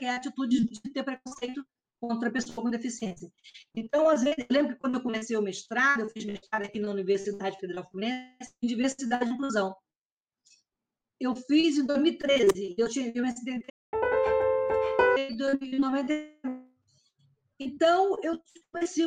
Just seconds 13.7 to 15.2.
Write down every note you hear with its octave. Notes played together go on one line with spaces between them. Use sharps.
A4
B4
A4 C5
A4 C5
A4 C5
A4 C5
G4 B4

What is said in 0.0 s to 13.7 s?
que é a atitude de ter preconceito contra a pessoa com deficiência. Então, às vezes, eu lembro que quando eu comecei o mestrado, eu fiz mestrado aqui na Universidade Federal Fluminense, em diversidade e inclusão eu fiz em 2013, eu tive um acidente